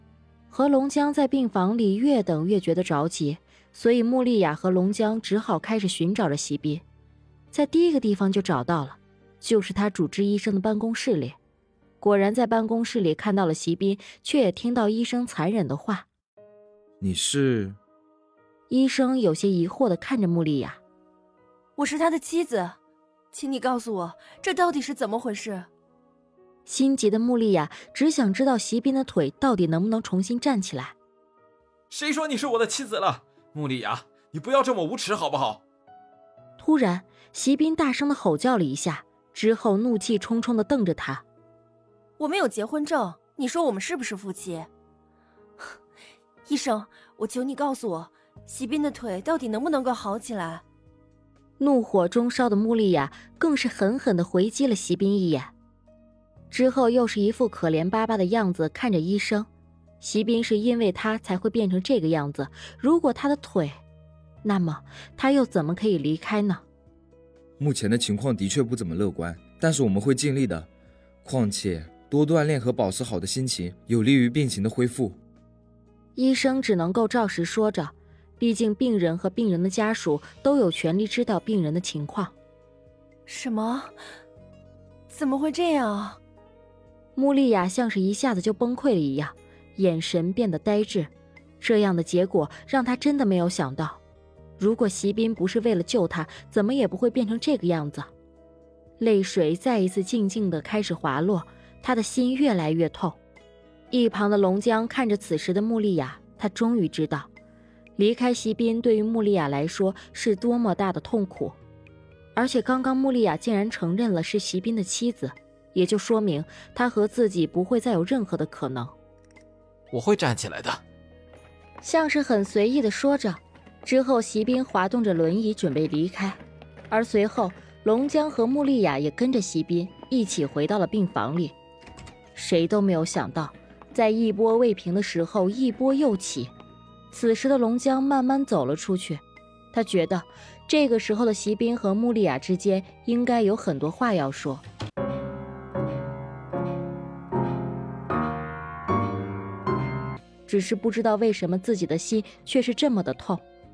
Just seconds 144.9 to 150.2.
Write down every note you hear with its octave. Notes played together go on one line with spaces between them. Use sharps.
C#2 C3 G3 C4 C#5
C#2 C3 D#3 C#5
C#2 C#3 F3 C#5
C#2 C3 F3 G#3 C4 A#5
D#2 D#3 A#3 D#6
G#1 G2 G3 A#3 C#6
C#2 C3 D#3 G3 C6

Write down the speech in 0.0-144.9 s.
何龙江在病房里越等越觉得着急，所以穆丽亚和龙江只好开始寻找着席斌。在第一个地方就找到了，就是他主治医生的办公室里。果然在办公室里看到了席斌，却也听到医生残忍的话：“你是？”医生有些疑惑的看着穆丽亚：“我是他的妻子，请你告诉我，这到底是怎么回事？”心急的穆丽亚只想知道席斌的腿到底能不能重新站起来。谁说你是我的妻子了？穆丽亚，你不要这么无耻好不好？突然，席斌大声的吼叫了一下，之后怒气冲冲的瞪着他。我们有结婚证，你说我们是不是夫妻？医生，我求你告诉我，席斌的腿到底能不能够好起来？怒火中烧的穆丽亚更是狠狠的回击了席斌一眼，之后又是一副可怜巴巴的样子看着医生。席斌是因为他才会变成这个样子，如果他的腿，那么他又怎么可以离开呢？目前的情况的确不怎么乐观，但是我们会尽力的。况且。多锻炼和保持好的心情，有利于病情的恢复。医生只能够照实说着，毕竟病人和病人的家属都有权利知道病人的情况。什么？怎么会这样？穆丽亚像是一下子就崩溃了一样，眼神变得呆滞。这样的结果让她真的没有想到。如果席斌不是为了救她，怎么也不会变成这个样子。泪水再一次静静的开始滑落。他的心越来越痛，一旁的龙江看着此时的穆丽亚，他终于知道，离开席斌对于穆丽亚来说是多么大的痛苦。而且刚刚穆丽亚竟然承认了是席斌的妻子，也就说明他和自己不会再有任何的可能。我会站起来的，像是很随意的说着。之后，席斌滑动着轮椅准备离开，而随后龙江和穆丽亚也跟着席斌一起回到了病房里。谁都没有想到，在一波未平的时候，一波又起。此时的龙江慢慢走了出去，他觉得这个时候的席斌和穆丽亚之间应该有很多话要说，